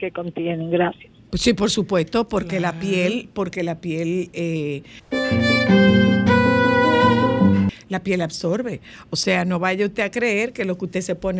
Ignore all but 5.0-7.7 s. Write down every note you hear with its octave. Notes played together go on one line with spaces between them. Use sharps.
C4 D5
A#2
D5
C4
G3 C5
A#2
C4
A#2 B4
C4
C4
D#4
A#2
C4
G2